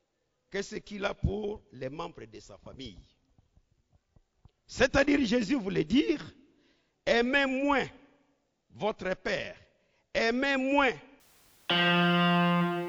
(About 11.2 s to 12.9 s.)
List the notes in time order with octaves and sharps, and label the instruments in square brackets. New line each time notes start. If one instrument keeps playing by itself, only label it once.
[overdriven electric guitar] F3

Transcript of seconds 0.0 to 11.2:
que ce qu'il a pour les membres de sa famille. C'est-à-dire, Jésus voulait dire, aimez moins votre père, aimez moins